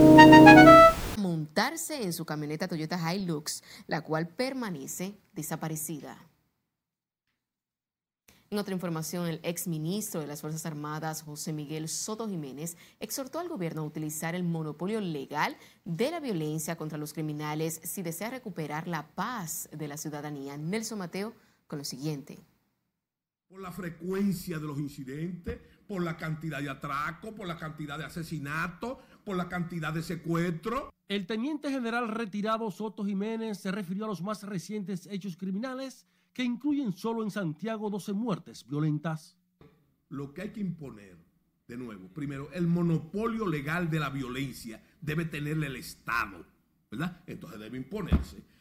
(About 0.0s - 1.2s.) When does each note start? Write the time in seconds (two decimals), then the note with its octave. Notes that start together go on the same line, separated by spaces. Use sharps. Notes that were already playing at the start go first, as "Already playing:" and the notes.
Already playing: E2 C#3 F#3 A#3 D#4
0.18 A#5
0.32 A#5
0.46 G#5
0.56 F#5
0.66 E5